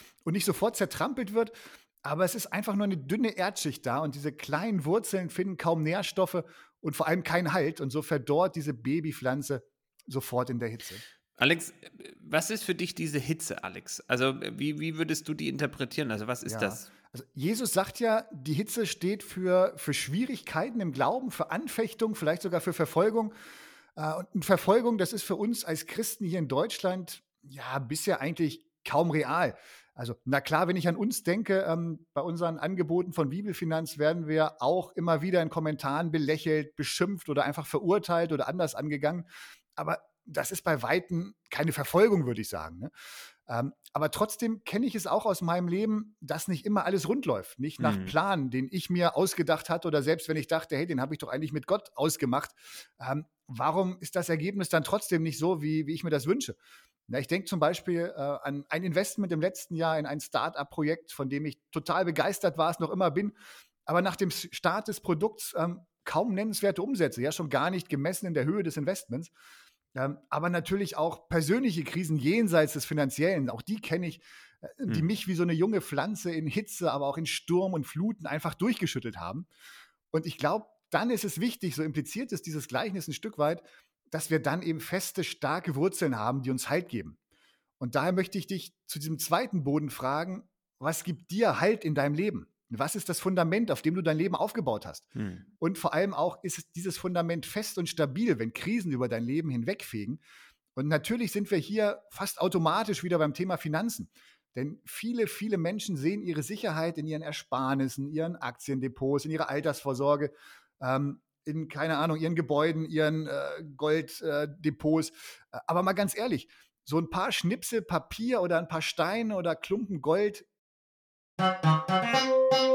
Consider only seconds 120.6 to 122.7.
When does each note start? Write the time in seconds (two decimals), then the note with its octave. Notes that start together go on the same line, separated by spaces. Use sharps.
121.39 F#3
121.63 D#3
121.88 F#3
122.02 A#3
122.13 C4
122.51 C4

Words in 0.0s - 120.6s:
und nicht sofort zertrampelt wird. Aber es ist einfach nur eine dünne Erdschicht da und diese kleinen Wurzeln finden kaum Nährstoffe und vor allem keinen Halt und so verdorrt diese Babypflanze sofort in der Hitze. Alex, was ist für dich diese Hitze, Alex? Also wie, wie würdest du die interpretieren? Also was ist Ja. das? Also Jesus sagt ja, die Hitze steht für, für Schwierigkeiten im Glauben, für Anfechtung, vielleicht sogar für Verfolgung. Äh, Und Verfolgung, das ist für uns als Christen hier in Deutschland ja bisher eigentlich kaum real. Also, na klar, wenn ich an uns denke, ähm, bei unseren Angeboten von Bibelfinanz werden wir auch immer wieder in Kommentaren belächelt, beschimpft oder einfach verurteilt oder anders angegangen. Aber das ist bei Weitem keine Verfolgung, würde ich sagen. Ne? Ähm, aber trotzdem kenne ich es auch aus meinem Leben, dass nicht immer alles rund läuft. Nicht nach Mhm. Plan, den ich mir ausgedacht hatte oder selbst wenn ich dachte, hey, den habe ich doch eigentlich mit Gott ausgemacht. Ähm, warum ist das Ergebnis dann trotzdem nicht so, wie, wie ich mir das wünsche? Na, ich denke zum Beispiel äh, an ein Investment im letzten Jahr in ein Start-up-Projekt, von dem ich total begeistert war, es noch immer bin, aber nach dem Start des Produkts ähm, kaum nennenswerte Umsätze, ja schon gar nicht gemessen in der Höhe des Investments. Ähm, aber natürlich auch persönliche Krisen jenseits des Finanziellen, auch die kenne ich, äh, die Hm. mich wie so eine junge Pflanze in Hitze, aber auch in Sturm und Fluten einfach durchgeschüttelt haben. Und ich glaube, dann ist es wichtig, so impliziert ist dieses Gleichnis ein Stück weit, dass wir dann eben feste, starke Wurzeln haben, die uns Halt geben. Und daher möchte ich dich zu diesem zweiten Boden fragen, was gibt dir Halt in deinem Leben? Was ist das Fundament, auf dem du dein Leben aufgebaut hast? Hm. Und vor allem auch, ist es dieses Fundament fest und stabil, wenn Krisen über dein Leben hinwegfegen? Und natürlich sind wir hier fast automatisch wieder beim Thema Finanzen. Denn viele, viele Menschen sehen ihre Sicherheit in ihren Ersparnissen, ihren Aktiendepots, in ihrer Altersvorsorge, ähm, in, keine Ahnung, ihren Gebäuden, ihren äh, Golddepots. Äh, Aber mal ganz ehrlich, so ein paar Schnipsel Papier oder ein paar Steine oder Klumpen Gold,